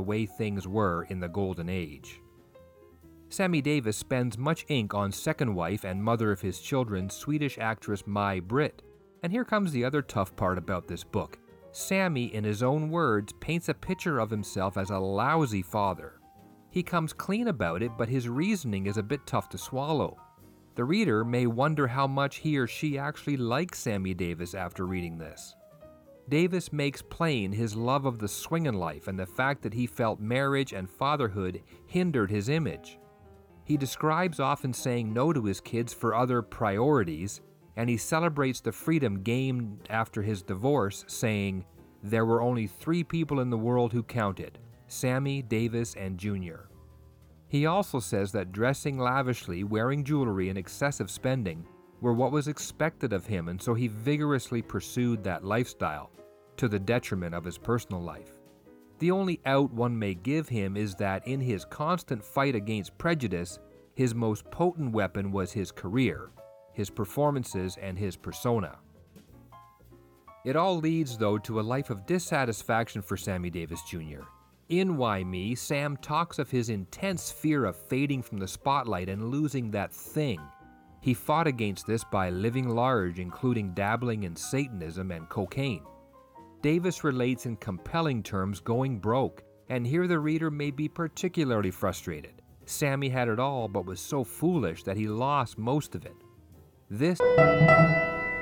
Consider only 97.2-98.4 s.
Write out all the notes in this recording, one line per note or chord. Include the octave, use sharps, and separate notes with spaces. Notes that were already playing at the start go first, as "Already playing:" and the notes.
Already playing: B4
D3 E5
D#3
E5
D#3